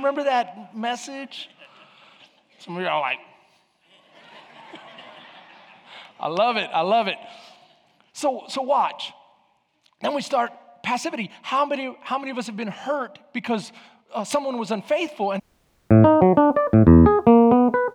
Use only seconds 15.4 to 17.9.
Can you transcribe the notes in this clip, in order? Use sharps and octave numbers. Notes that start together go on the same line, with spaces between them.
A2
D#4
F#3
D4
D5
A2
E2
G#4
A#3
B3
B4